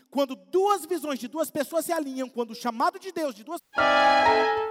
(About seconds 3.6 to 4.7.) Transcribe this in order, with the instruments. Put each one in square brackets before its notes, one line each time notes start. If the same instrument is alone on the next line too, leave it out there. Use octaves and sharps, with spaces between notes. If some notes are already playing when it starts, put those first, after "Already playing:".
[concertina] C4 D#4 E5 [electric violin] D5 [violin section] G#5 [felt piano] F6
[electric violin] A4 [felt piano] A#5